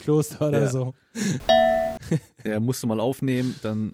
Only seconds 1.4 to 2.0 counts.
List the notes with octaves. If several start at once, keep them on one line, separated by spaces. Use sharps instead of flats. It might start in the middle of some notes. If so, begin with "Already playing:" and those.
A#3 E5 F#5